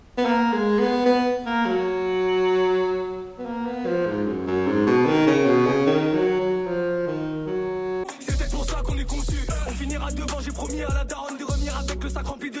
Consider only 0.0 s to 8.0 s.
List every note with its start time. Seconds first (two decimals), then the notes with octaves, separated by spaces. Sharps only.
0.17 B3
0.25 A#3
0.53 G#3
0.79 B3
1.06 B3
1.46 A#3
1.66 F#3
3.38 B3
3.46 A#3
3.66 B3
3.86 F3
4.06 G#2
4.26 F#2
4.47 F#2
4.67 G#2
4.87 B2
5.06 D#3
5.27 C#3
5.46 B2
5.66 C#3
5.87 D#3
6.13 F#3
6.40 F#3
6.67 F3
7.07 D#3
7.47 F#3